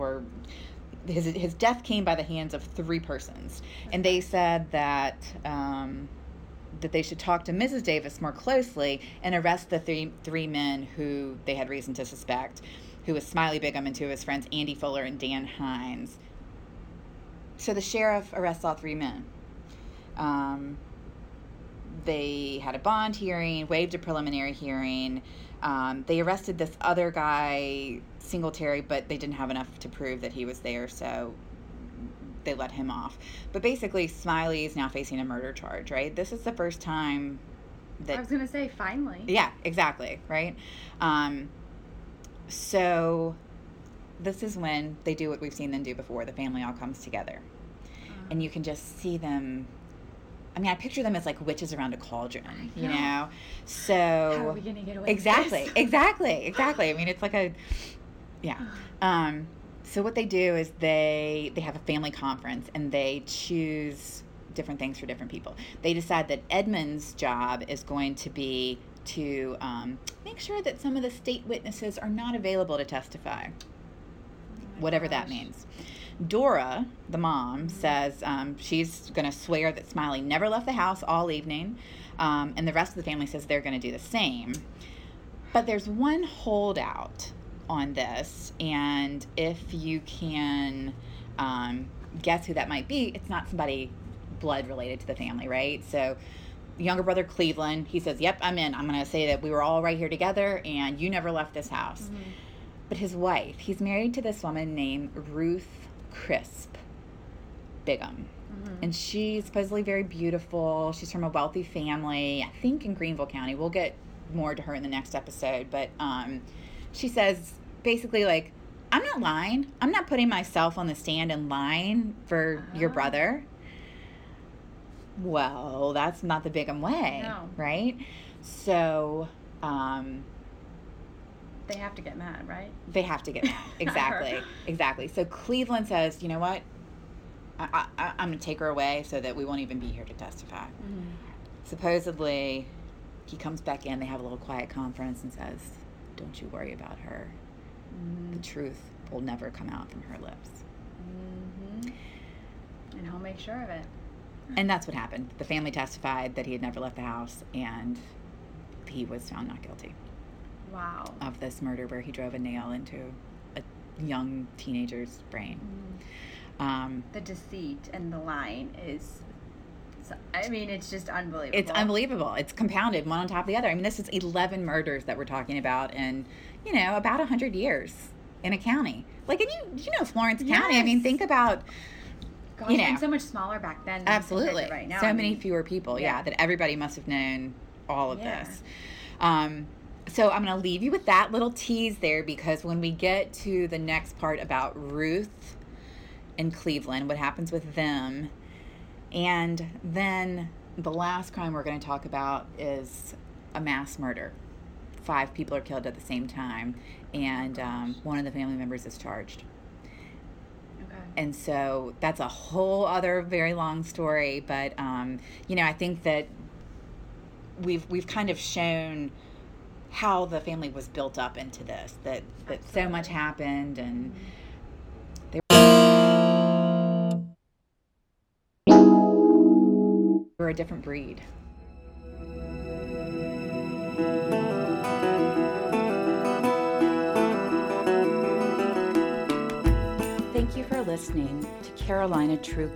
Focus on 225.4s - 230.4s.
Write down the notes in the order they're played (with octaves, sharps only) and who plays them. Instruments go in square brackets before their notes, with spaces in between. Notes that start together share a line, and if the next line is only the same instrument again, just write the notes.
[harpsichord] F3 A#3 E4
[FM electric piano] G3 B3 D#4 E4 G#4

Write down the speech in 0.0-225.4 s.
Were his his death came by the hands of three persons, and they said that. Um, that they should talk to Mrs. Davis more closely and arrest the three three men who they had reason to suspect, who was Smiley Bigham and two of his friends, Andy Fuller and Dan Hines. So the sheriff arrests all three men. Um, they had a bond hearing, waived a preliminary hearing. Um, they arrested this other guy, Singletary, but they didn't have enough to prove that he was there, so they let him off. But basically, Smiley is now facing a murder charge, right? This is the first time that. I was gonna say finally. Yeah, exactly, right? Um, so this is when they do what we've seen them do before the family all comes together. Uh, And you can just see them. I mean, I picture them as like witches around a cauldron, you know. So. How are we gonna get away? with Exactly, this? exactly, exactly. I mean, it's like a, yeah. Um, so what they do is they they have a family conference and they choose different things for different people. They decide that Edmund's job is going to be to um, make sure that some of the state witnesses are not available to testify, Oh whatever that means. Dora, the mom, says um, she's going to swear that Smiley never left the house all evening, um, and the rest of the family says they're going to do the same. But there's one holdout on this, and if you can um, guess who that might be, it's not somebody blood related to the family, right? So, younger brother Cleveland, he says, Yep, I'm in. I'm going to say that we were all right here together, and you never left this house. Mhm. But his wife, he's married to this woman named Ruth Crisp Bigham. Mhm. And she's supposedly very beautiful. She's from a wealthy family, I think in Greenville County. We'll get more to her in the next episode. But um, she says basically, like, I'm not lying. I'm not putting myself on the stand and lying for your Oh. brother. Well, that's not the Bigham way, No. right? So, um, They have to get mad, right? they have to get mad. Exactly. exactly. So Cleveland says, you know what? I, I, I'm going to take her away so that we won't even be here to testify. Mm-hmm. Supposedly, he comes back in. They have a little quiet conference and says, don't you worry about her. The truth will never come out from her lips. hmm And he'll make sure of it. And that's what happened. The family testified that he had never left the house and he was found not guilty Wow. of this murder where he drove a nail into a young teenager's brain. Mhm. Um, The deceit and the lying is. so- I mean, it's just unbelievable. It's unbelievable. It's compounded one on top of the other. I mean, this is 11 murders that we're talking about in, you know, about 100 years in a county. Like, and you, you know, Florence County. I mean, think about, Gosh, you know. and so much smaller back then. absolutely, Right now, so I many mean, fewer people. Yeah. yeah. that everybody must have known all of Yeah. this. Um, so I'm going to leave you with that little tease there because when we get to the next part about Ruth and Cleveland, what happens with them, and then the last crime we're going to talk about is a mass murder. Five people are killed at the same time, and um, one of the family members is charged. Okay. And so that's a whole other very long story. But um, you know, I think that we've we've kind of shown how the family was built up into this. That that so much happened, and they